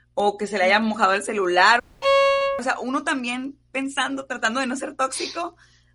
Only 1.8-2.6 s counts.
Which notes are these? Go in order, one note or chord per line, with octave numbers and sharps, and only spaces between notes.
C#5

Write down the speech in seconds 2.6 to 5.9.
O sea, uno también pensando, tratando de no ser tóxico,